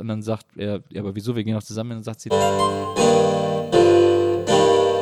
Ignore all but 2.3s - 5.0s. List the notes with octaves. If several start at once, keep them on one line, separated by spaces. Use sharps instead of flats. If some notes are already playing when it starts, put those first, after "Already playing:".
Already playing: G2 D3 G3
F5
C6
G2 D#3 A#3 D4 G#5
G2 D3 F3
G2 D#3 G3 A#3 D4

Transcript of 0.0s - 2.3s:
Und dann sagt er, ja, aber wieso, wir gehen doch zusammen und dann sagt sie,